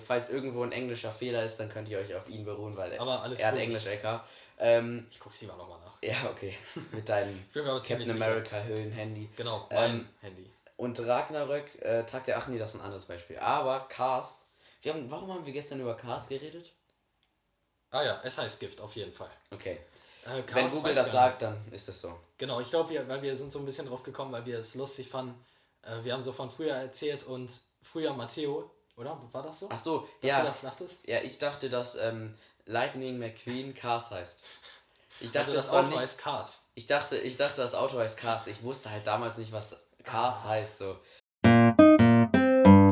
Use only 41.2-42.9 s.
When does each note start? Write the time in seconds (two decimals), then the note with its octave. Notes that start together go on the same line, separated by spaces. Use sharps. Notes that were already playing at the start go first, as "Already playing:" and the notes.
41.44 A#2
41.79 D#4
41.99 A#2
42.34 C4
42.65 G2